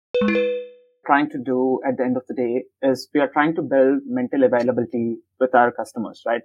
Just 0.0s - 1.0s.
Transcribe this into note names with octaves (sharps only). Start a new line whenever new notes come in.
B4
G#3
E4
B4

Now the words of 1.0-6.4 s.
trying to do at the end of the day is we are trying to build mental availability with our customers, right?